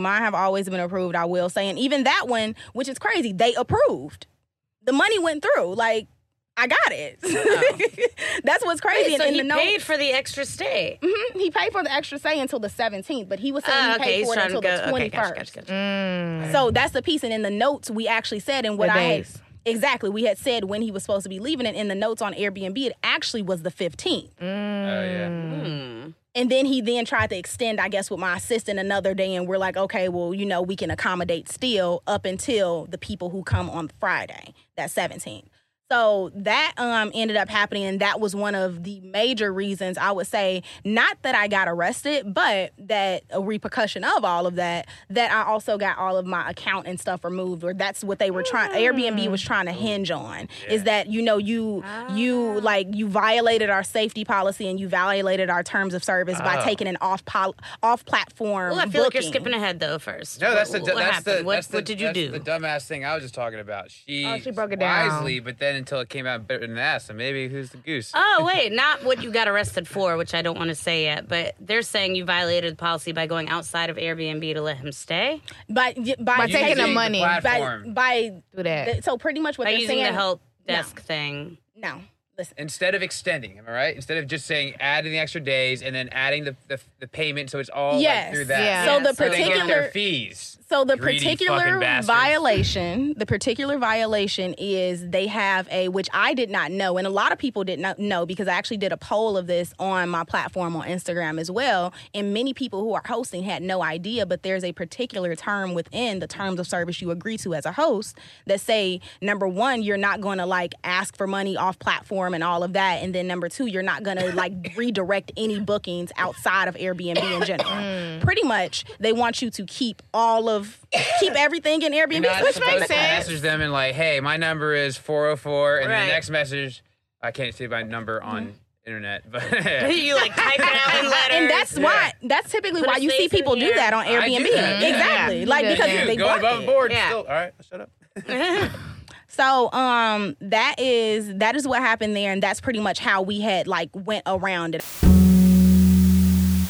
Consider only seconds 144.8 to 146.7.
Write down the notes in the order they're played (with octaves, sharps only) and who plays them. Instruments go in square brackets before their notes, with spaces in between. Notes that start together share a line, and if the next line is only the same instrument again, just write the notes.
[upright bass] E2 F#3